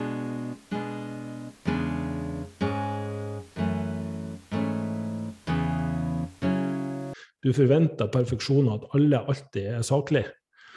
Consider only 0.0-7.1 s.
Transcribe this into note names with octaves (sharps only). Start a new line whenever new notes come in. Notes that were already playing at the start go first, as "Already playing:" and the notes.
Already playing: B2 G#3 B3 D4
B2 G#3 D4
E2 C#3 G#3 B3 D4
G#2 G#3 C#4
F#2 E3 A3 C#4
G#2 E3 A3 C#4
E2 C#3 E3 B3
C#3 F#3 C#4 E4